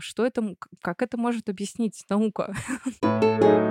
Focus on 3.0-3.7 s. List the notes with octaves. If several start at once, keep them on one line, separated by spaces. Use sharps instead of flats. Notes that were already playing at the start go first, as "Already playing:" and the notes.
A2 B4
A4
F#3 A3 D#4 G#4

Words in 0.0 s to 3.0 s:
Что это, как это может объяснить наука?